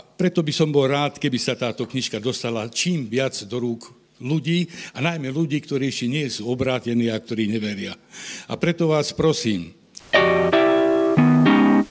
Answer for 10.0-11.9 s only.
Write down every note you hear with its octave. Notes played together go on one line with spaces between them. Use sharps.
F2 F#4 G4 D5 D#5
E4 G4 D5 E5
D#3 B3
G#3 B3 C#4 D#4 G4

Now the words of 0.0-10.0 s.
preto by som bol rád, keby sa táto knižka dostala čím viac do rúk ľudí a najmä ľudí, ktorí ešte nie sú obrátení a ktorí neveria. A preto vás prosím,